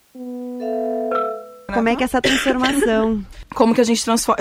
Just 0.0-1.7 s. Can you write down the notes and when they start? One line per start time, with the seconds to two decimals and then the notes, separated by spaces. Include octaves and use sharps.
0.16 B3
0.60 A4 E5 F5
1.11 B4 E6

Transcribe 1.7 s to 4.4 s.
né? Como é que é essa transformação? como que a gente transforma.